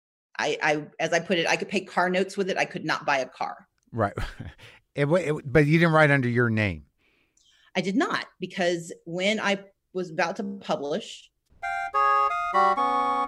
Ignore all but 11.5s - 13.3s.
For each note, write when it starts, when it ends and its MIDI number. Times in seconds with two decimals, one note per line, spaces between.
11.63 11.87 77
11.63 11.87 79
11.94 12.27 68
11.94 12.27 73
12.30 12.51 77
12.30 12.51 87
12.54 12.73 55
12.54 12.73 66
12.54 12.73 83
12.77 13.24 59
12.77 13.24 61
12.77 13.24 85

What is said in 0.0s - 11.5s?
I, I, as I put it, I could pay car notes with it. I could not buy a car. right it, it, but you didn't write under your name I did not because when I was about to publish